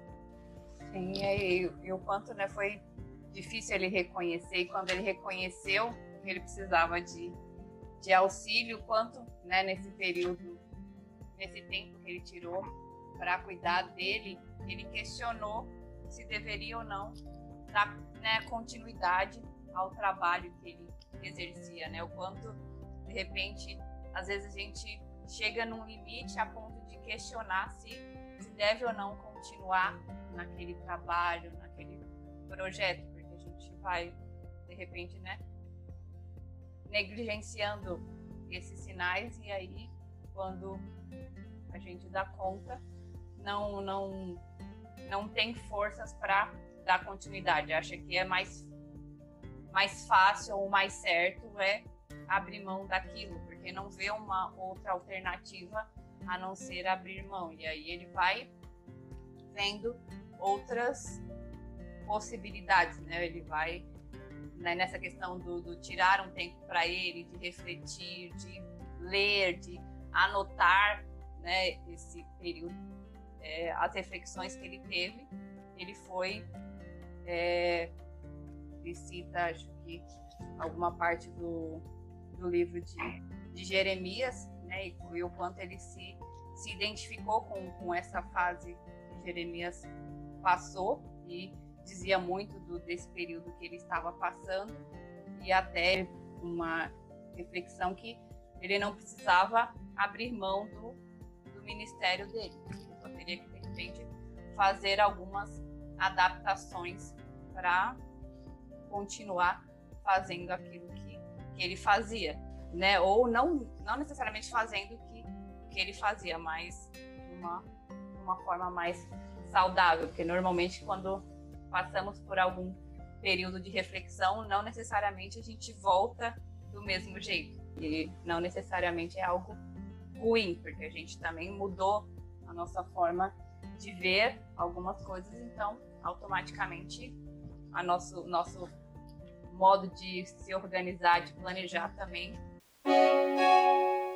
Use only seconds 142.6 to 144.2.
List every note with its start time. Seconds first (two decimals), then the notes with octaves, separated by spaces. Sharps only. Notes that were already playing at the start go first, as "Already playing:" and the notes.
142.86 C#4 F#4 D#5
143.37 F#4 C#5 G#5